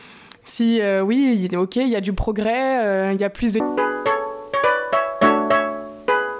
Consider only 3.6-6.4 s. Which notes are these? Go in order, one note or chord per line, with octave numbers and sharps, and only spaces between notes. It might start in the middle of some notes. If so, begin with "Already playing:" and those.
Already playing: B3 D4 F#4
G#4 B4
A4 C#5
C#5
B4 D5
C#5 E5
A3 D4 F#4 C#5 E5
C#5 E5
G#4 B4